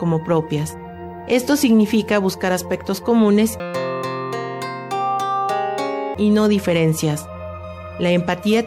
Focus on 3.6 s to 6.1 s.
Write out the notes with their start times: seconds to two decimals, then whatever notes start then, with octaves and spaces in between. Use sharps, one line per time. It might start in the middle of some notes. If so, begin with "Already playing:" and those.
Already playing: F3
3.74 C3
4.03 C3
4.32 A#3
4.62 C5
4.91 G4
5.19 G4
5.49 G#3
5.78 C#4